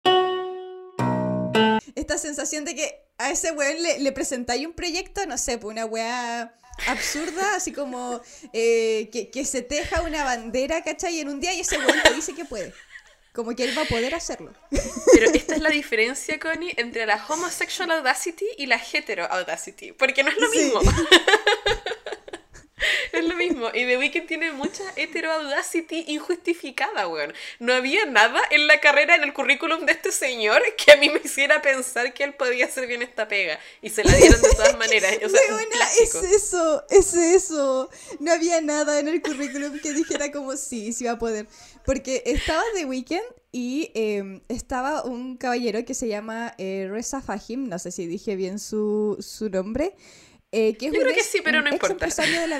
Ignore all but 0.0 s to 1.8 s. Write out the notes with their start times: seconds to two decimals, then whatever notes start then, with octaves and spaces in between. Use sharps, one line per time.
0.06 F#4
0.99 B1
1.55 A3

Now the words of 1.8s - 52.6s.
esta sensación de que a ese weón le, le presentáis un proyecto, no sé, pues una weá absurda, así como eh, que, que se teja una bandera, ¿cachai? En un día y ese weón te dice que puede. Como que él va a poder hacerlo. Pero esta es la diferencia, Connie, entre la homosexual audacity y la hetero audacity. Porque no es lo Sí. mismo. Es lo mismo. Y The Weeknd tiene mucha hetero audacity injustificada, weón. No había nada en la carrera, en el currículum de este señor que a mí me hiciera pensar que él podía hacer bien esta pega. Y se la dieron de todas maneras. O sea, un Weona, es eso, es eso. No había nada en el currículum que dijera como sí, sí va a poder. Porque estaba The Weeknd y eh, estaba un caballero que se llama eh, Reza Fahim, no sé si dije bien su, su nombre. eh, que es Yo un creo que ex- sí, pero no ex empresario de la